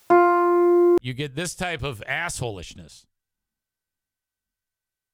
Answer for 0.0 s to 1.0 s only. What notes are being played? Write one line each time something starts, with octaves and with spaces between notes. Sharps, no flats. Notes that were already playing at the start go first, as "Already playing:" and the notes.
F4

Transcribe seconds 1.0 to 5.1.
you get this type of assholishness.